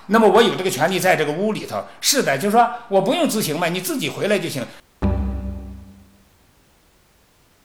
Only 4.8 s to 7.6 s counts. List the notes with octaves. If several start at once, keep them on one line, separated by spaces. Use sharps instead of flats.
C2 F#2 G3